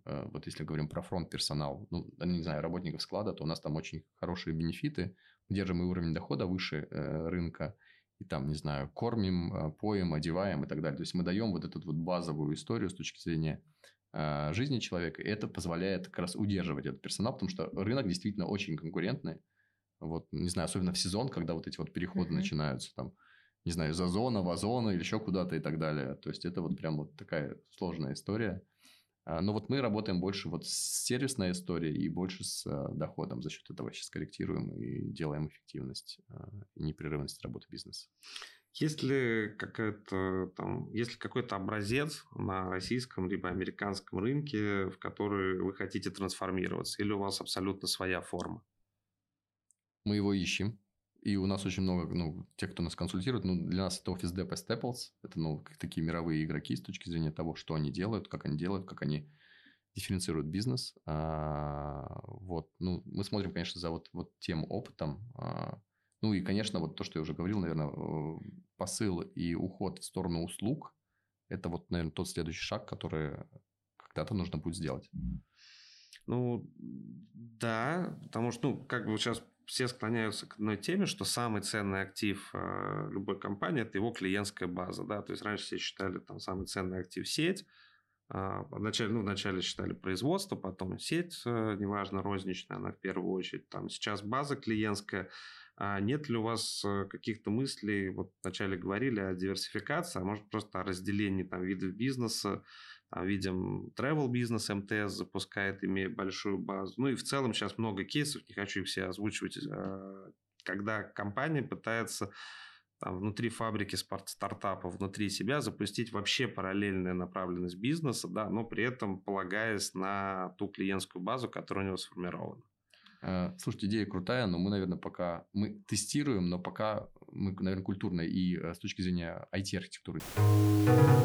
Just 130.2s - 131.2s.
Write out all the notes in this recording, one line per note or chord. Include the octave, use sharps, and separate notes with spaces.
G#2
B2
C#3
B2